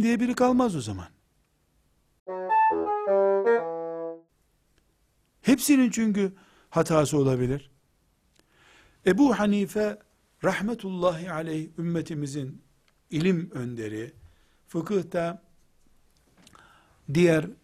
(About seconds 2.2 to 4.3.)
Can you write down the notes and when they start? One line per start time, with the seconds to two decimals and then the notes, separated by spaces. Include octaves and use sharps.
2.28 F#3
2.49 A5
2.70 E2
2.85 G#4
3.06 G3
3.44 A#3
3.58 E3